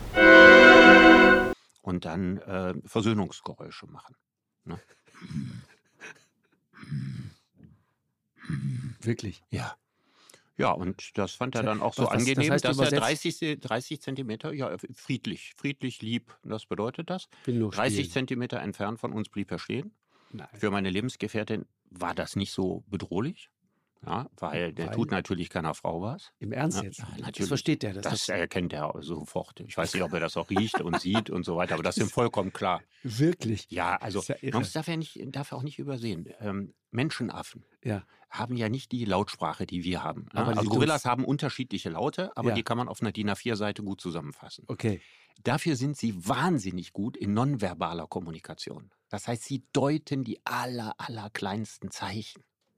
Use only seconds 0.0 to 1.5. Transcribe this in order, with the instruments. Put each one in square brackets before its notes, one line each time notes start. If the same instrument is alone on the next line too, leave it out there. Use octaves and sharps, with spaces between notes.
[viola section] G3 B3 E4 F#4 C5 F#5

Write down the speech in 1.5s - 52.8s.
Und dann äh, Versöhnungsgeräusche machen. Ne? Wirklich? Ja. Ja, und das fand er dann auch so was, angenehm, das heißt, dass er 30, 30 Zentimeter, ja, friedlich, friedlich lieb, das bedeutet das. 30 Zentimeter entfernt von uns blieb er stehen. Nein. Für meine Lebensgefährtin war das nicht so bedrohlich. Ja, weil der weil tut natürlich keiner Frau was. Im Ernst ja, jetzt? natürlich. Das versteht der. Das, das erkennt er sofort. Ich weiß nicht, ob er das auch riecht und sieht und so weiter, aber das ist ihm vollkommen klar. Wirklich? Ja, also ja man darf ja nicht, darf auch nicht übersehen. Ähm, Menschenaffen ja. haben ja nicht die Lautsprache, die wir haben. Ne? Also Gorillas haben unterschiedliche Laute, aber ja. die kann man auf einer DIN A4-Seite gut zusammenfassen. Okay. Dafür sind sie wahnsinnig gut in nonverbaler Kommunikation. Das heißt, sie deuten die aller, aller kleinsten Zeichen.